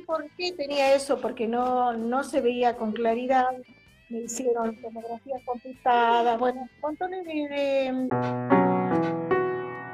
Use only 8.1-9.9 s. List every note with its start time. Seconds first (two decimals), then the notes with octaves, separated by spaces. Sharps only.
8.11 B2
8.50 F#3 C#4
8.91 E3
9.31 F#4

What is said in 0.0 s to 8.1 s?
por qué tenía eso, porque no, no se veía con claridad, me hicieron tomografías computadas, bueno, montones de, de-